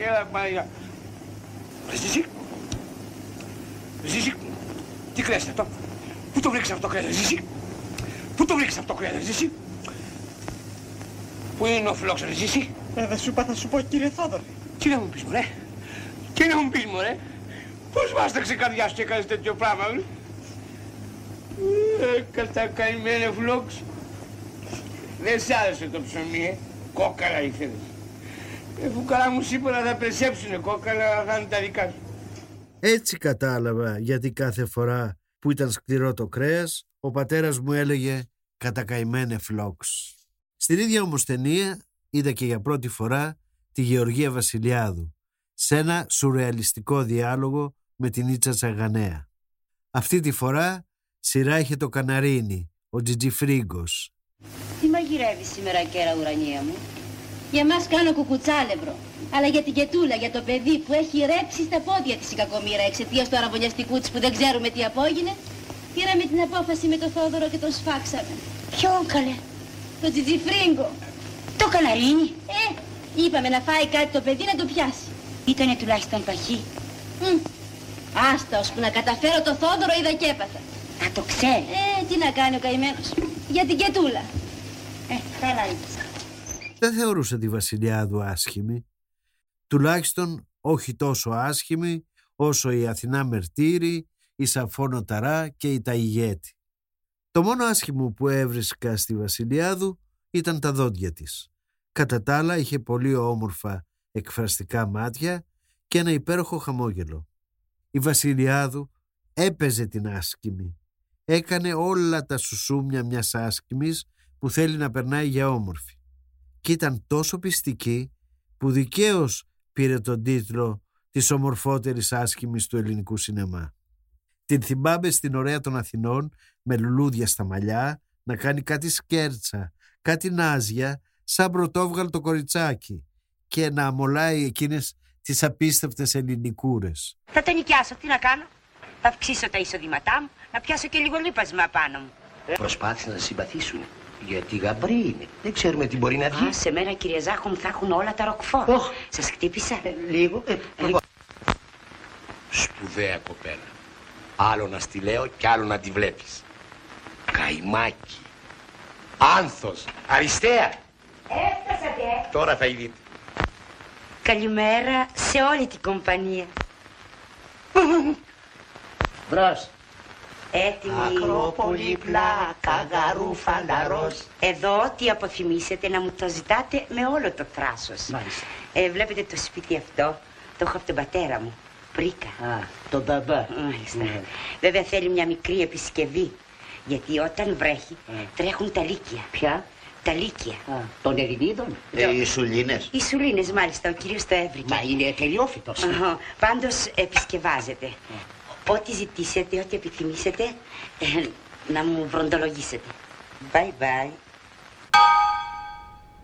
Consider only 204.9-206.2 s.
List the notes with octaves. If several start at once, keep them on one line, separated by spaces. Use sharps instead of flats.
G#5 A#5 D#6 G6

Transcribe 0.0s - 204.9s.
Έλα, πάει. Ρε, Ζήση. Ζήση. Τι κρέας είναι αυτό; Πού το βρήκες αυτό το κρέας, ρε, Ζήση. Πού το βρήκες αυτό το κρέας, ρε, Ζήση. Πού είναι ο φλόξ, ρε, Ζήση. Ε, δεν σου είπα, θα σου πω κύριε Θόδωρη. Τι να μου πεις μωρέ, τι να μου πεις μωρέ, πώς βάσταξε η καρδιά σου και έκανες τέτοιο πράγμα, βρε. Ε, κατακαημένε φλόξ. Δεν σ' άρεσε το ψωμί, ε. Κόκαλα ήθελες. Ε, φουκαρά μου σίγουρα θα περισσέψουνε κόκαλα, θα είναι τα δικά σου. Έτσι κατάλαβα γιατί κάθε φορά που ήταν σκληρό το κρέας, ο πατέρας μου έλεγε «κατακαημένε φλόξ». Στην ίδια όμως ταινία είδα και για πρώτη φορά τη Γεωργία Βασιλιάδου σε ένα σουρεαλιστικό διάλογο με την Ίτσα Τσαγανέα. Αυτή τη φορά σειρά είχε το Καναρίνι, ο Τζιτζιφρίγκος. Τι μαγειρεύεις σήμερα, κέρα ουρανία μου; Για μας κάνω κουκουτσάλευρο. Αλλά για την Κετούλα, για το παιδί που έχει ρέψει στα πόδια της η κακομήρα εξαιτίας του αραβωνιαστικού της που δεν ξέρουμε τι απόγινε, πήραμε την απόφαση με το Θόδωρο και τον σφάξαμε. Ποιον καλέ Το τζιτζιφρίγκο. Το καναρίνι; Ε, είπαμε να φάει κάτι το παιδί να το πιάσει. Ήτανε τουλάχιστον παχύ Μμ. Άστα, ώσπου να καταφέρω το Θόδωρο είδα και έπαθα. Να το ξέρεις Ε, τι να κάνει ο καημένος. Για την Κετούλα. Ε, καλά είπες Δεν θεωρούσε τη Βασιλιάδου άσχημη. Τουλάχιστον όχι τόσο άσχημη όσο η Αθηνά Μερτήρη, η Σαφόνο Ταρά και η Ταϊγέτη. Το μόνο άσχημο που έβρισκα στη Βασιλιάδου ήταν τα δόντια της. Κατά τα άλλα είχε πολύ όμορφα εκφραστικά μάτια και ένα υπέροχο χαμόγελο. Η Βασιλιάδου έπαιζε την άσκημη. Έκανε όλα τα σουσούμια μιας άσκημης που θέλει να περνάει για όμορφη. Και ήταν τόσο πιστική που δικαίως πήρε τον τίτλο της ομορφότερης άσκημης του ελληνικού σινεμά. Την θυμάμαι στην ωραία των Αθηνών με λουλούδια στα μαλλιά να κάνει κάτι σκέρτσα, κάτι νάζια σαν πρωτόβγαλ το κοριτσάκι και να αμολάει εκείνες τις απίστευτες ελληνικούρες. Θα τα νοικιάσω, τι να κάνω; Θα αυξήσω τα εισοδήματά μου, να πιάσω και λίγο λίπασμα πάνω μου. Προσπάθησαν να σε συμπαθήσουν. Γιατί γαμπρή είναι. Δεν ξέρουμε τι μπορεί να βγει. Α, σε μένα κύριε Ζάχο μου θα έχουν όλα τα ροκφόρ. Οχ. Σας χτύπησα. Λίγο. Ε, λίγο. Σπουδαία κοπέλα. Άλλο να στη λέω κι άλλο να τη βλέπεις. Καϊμάκι. Άνθος. Αριστεία. Έφτασατε. Τώρα θα ειδείτε. Καλημέρα σε όλη την κομπανία. Μπρος. Έτοιμοι. Ακρόπολη πλάκα, γαρού φαλαρός. Εδώ τι αποθυμίσετε να μου το ζητάτε με όλο το θράσος. Μάλιστα. Ε, βλέπετε το σπίτι αυτό, το έχω από τον πατέρα μου. Πρίκα. Α, τον μπαμπά. Μάλιστα. Ναι. Βέβαια θέλει μια μικρή επισκευή. Γιατί όταν βρέχει τρέχουν τα λύκεια. Ποια; Τα λύκεια. Α, των Ελληνίδων. Ε, οι σουλίνες. Οι σουλίνες μάλιστα, ο κύριος το έβρικε. Μα είναι τελειόφυτος. Αχα, Πάντως επισκευάζεται. Ό,τι ζητήσετε, ό,τι επιθυμήσετε, ε, να μου βροντολογήσετε. Bye bye.